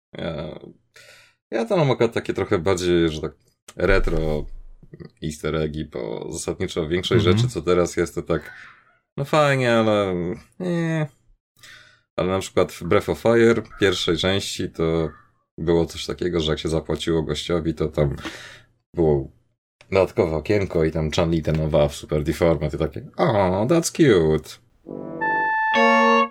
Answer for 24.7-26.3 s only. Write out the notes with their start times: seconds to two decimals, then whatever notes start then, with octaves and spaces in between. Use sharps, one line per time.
24.87 G1 E3
25.21 A5
25.75 A#3 C#5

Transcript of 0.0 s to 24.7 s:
Ja, ja to mam akurat takie trochę bardziej, że tak retro easter eggi, bo zasadniczo większość mm -hmm. rzeczy, co teraz jest, to tak no fajnie, ale nie, ale na przykład w Breath of Fire pierwszej części to było coś takiego, że jak się zapłaciło gościowi, to tam było dodatkowe okienko i tam Chanli tenowała w Super Deformat i takie, oh, that's cute.